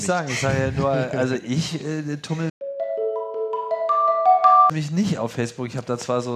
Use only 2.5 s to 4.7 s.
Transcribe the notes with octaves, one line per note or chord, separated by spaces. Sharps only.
C#5
E5
A4
B5
A4
B5
E5
D6
E5
F#5
D6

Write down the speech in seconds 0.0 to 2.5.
sagen. Ich sage ja nur, also ich äh, tummel